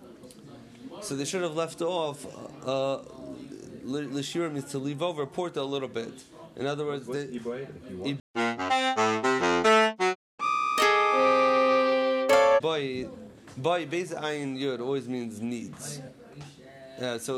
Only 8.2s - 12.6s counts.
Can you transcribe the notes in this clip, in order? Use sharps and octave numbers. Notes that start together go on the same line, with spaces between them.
A#2
F#2
C4
A2
C3
F2
A3
F#3
D6 D#6
G#4 A4 D#5
C4 G4
A4 C#5 D5 F5